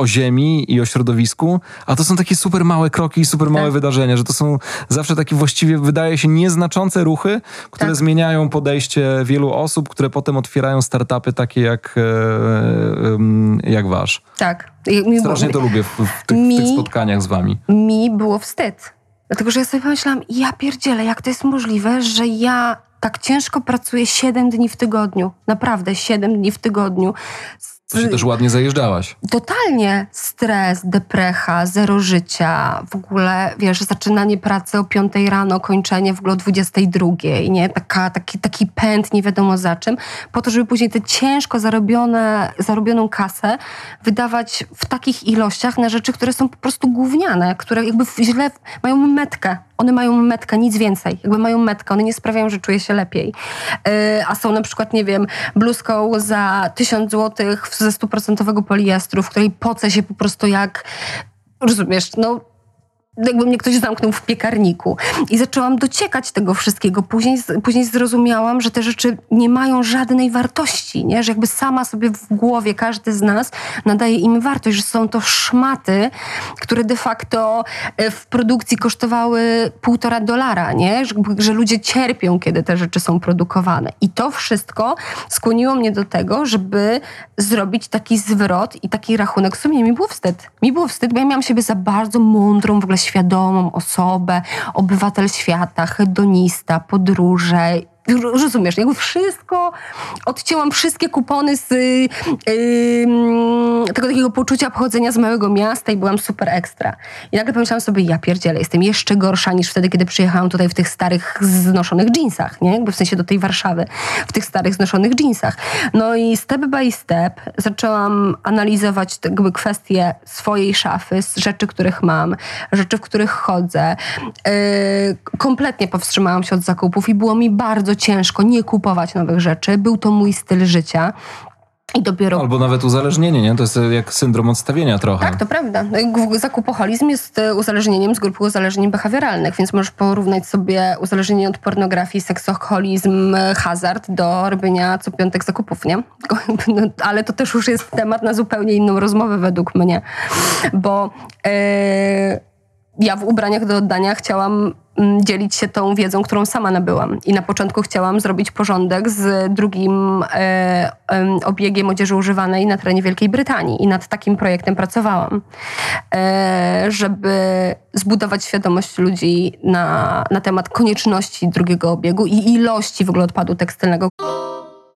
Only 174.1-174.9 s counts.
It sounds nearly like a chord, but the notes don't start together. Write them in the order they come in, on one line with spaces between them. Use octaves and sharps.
G4 D#4 C4 E4